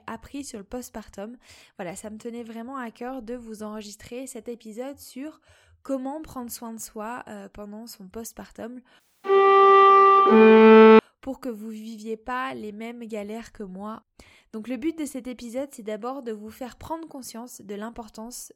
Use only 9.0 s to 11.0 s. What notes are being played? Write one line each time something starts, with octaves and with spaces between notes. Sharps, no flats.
G4
A3